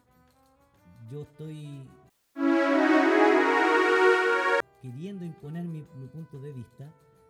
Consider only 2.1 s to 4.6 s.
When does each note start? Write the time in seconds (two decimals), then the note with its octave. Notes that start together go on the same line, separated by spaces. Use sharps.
2.35 C#4 E4
2.67 D#4 F#4
2.98 E4 G#4
3.29 F#4 A#4
4.24 A#4 C#5